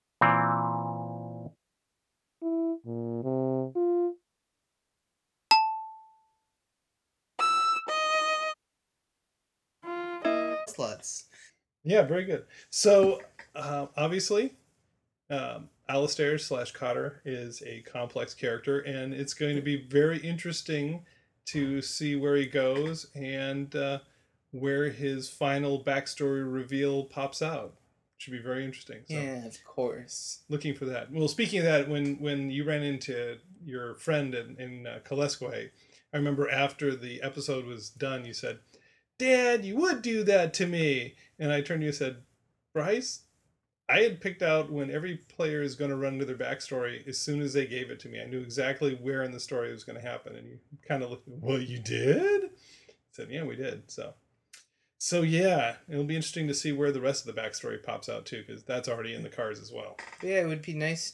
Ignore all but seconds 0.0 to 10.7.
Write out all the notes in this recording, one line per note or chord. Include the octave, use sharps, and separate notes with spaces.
A#2 E3 C4
E4
A#2
C3
F4
A5
E6
D#5
F4
A#3 E4 D#5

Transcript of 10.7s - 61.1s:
slots Yeah, very good. So, uh, obviously, um, Alistair slash Cotter is a complex character, and it's going to be very interesting to see where he goes and uh, where his final backstory reveal pops out. Should be very interesting. So, yeah of course looking for that. Well, speaking of that, when when you ran into your friend in in uh, Kalesque, I remember after the episode was done, you said, "Dad, you would do that to me," and I turned to you and said, "Bryce." I had picked out when every player is going to run to their backstory as soon as they gave it to me. I knew exactly where in the story it was going to happen. And you kind of looked, well, you did? I said, yeah, we did. So, so yeah, it'll be interesting to see where the rest of the backstory pops out too, because that's already in the cars as well. Yeah it would be nice